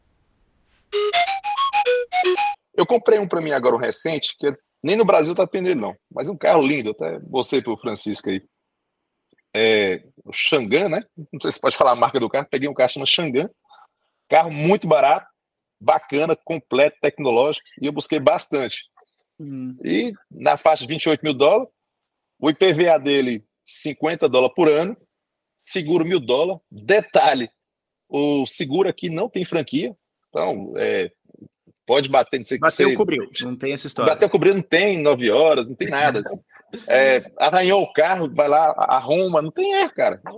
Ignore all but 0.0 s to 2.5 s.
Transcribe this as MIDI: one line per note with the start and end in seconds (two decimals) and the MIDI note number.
0.93 1.09 68
1.13 1.25 77
1.27 1.38 79
1.44 1.54 80
1.57 1.68 85
1.73 1.81 80
1.86 2.02 71
2.12 2.21 78
2.24 2.36 66
2.36 2.50 80